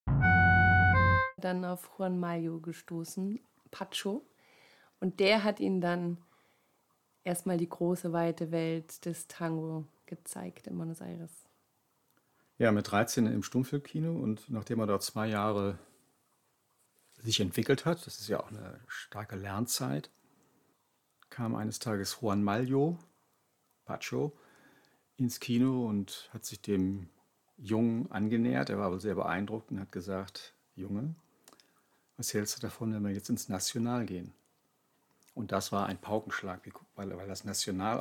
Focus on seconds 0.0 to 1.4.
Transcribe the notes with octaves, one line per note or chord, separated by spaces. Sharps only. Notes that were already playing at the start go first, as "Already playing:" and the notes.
A1 C#3
A1 F#2 F3 F#5
C5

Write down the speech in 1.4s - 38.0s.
dann auf Juan Mayo gestoßen, Pacho. Und der hat ihn dann erstmal die große, weite Welt des Tango gezeigt in Buenos Aires. Ja, mit 13 im Stummfilmkino und nachdem er dort zwei Jahre sich entwickelt hat, das ist ja auch eine starke Lernzeit, kam eines Tages Juan Mallo, Pacho, ins Kino und hat sich dem Jungen angenähert. Er war wohl sehr beeindruckt und hat gesagt, Junge, was hältst du davon, wenn wir jetzt ins National gehen? Und das war ein Paukenschlag, weil, weil das National